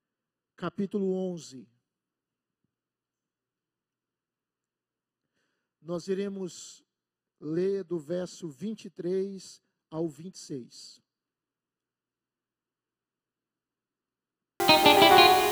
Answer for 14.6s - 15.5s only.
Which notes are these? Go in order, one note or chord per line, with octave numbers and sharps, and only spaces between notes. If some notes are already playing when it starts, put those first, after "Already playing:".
Already playing: F4 G4
D#4
D4 G#4
E4 G4
F#4 G#4
F4